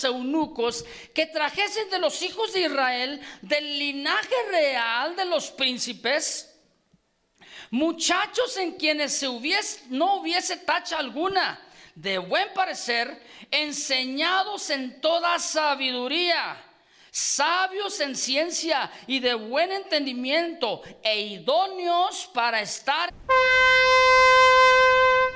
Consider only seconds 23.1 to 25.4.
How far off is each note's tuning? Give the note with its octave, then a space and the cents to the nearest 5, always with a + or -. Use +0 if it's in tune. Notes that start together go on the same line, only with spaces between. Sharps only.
C5 -30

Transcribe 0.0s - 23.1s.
eunucos, que trajesen de los hijos de Israel, del linaje real de los príncipes, muchachos en quienes se no hubiese tacha alguna, de buen parecer, enseñados en toda sabiduría, sabios en ciencia y de buen entendimiento, e idóneos para estar